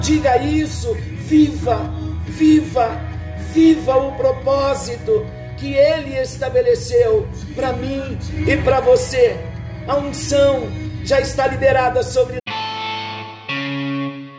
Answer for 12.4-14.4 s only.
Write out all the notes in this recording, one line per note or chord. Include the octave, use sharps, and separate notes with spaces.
G#2 A4
C#3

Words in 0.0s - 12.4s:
diga isso. Viva, viva, viva o propósito que Ele estabeleceu para mim e para você. A unção já está liberada sobre